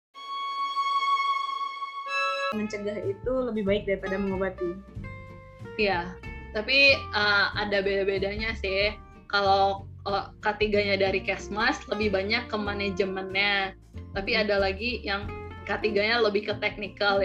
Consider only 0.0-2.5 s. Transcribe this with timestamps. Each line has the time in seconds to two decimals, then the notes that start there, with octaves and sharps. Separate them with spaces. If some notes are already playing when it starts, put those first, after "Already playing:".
0.16 C#6
2.07 C#5 E6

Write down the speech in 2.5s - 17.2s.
mencegah itu lebih baik daripada mengobati. Iya. Tapi uh, ada beda-bedanya sih. Kalau uh, ketiganya dari Kesmas lebih banyak ke manajemennya. Tapi ada lagi yang ketiganya lebih ke teknikal